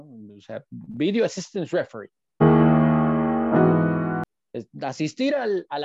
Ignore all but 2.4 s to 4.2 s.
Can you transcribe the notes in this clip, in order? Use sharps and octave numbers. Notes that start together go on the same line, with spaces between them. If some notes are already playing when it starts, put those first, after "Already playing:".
Already playing: D#2 D#3 A#3 E4 G#4
G#2 E3 B3 F#4